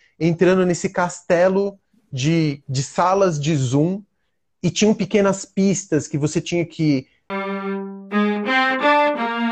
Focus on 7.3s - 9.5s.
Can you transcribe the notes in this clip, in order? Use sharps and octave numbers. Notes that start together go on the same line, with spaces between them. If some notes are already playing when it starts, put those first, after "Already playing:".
Already playing: G3
G#3
C4
D4
A#3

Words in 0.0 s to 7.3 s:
entrando nesse castelo de, de salas de Zoom e tinham pequenas pistas que você tinha que,